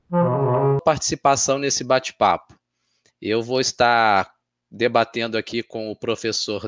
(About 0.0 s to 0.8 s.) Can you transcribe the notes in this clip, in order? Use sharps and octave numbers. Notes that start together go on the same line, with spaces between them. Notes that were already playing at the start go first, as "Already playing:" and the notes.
F3
B2
C#3
B2
C#3